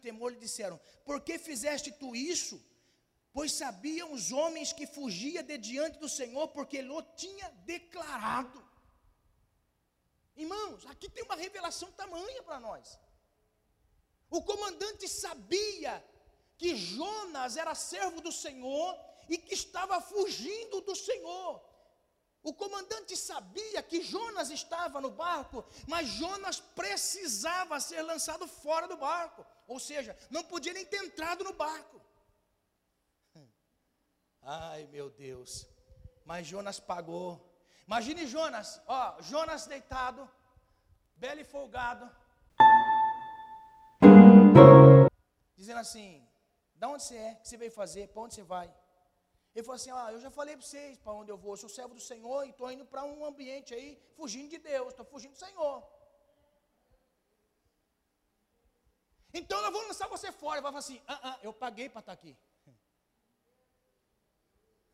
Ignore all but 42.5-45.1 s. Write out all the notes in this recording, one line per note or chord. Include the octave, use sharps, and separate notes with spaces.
A5
G3 G#3 A#3 B3 D4 G#4
C#3 E4 F#4 A#4 C5 C#5